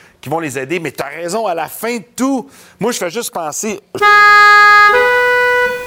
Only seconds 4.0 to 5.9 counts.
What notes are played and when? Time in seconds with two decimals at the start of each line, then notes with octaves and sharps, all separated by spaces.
4.01 G#4
4.93 B4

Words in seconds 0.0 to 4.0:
qui vont les aider. Mais tu as raison, à la fin de tout, moi, je fais juste penser, je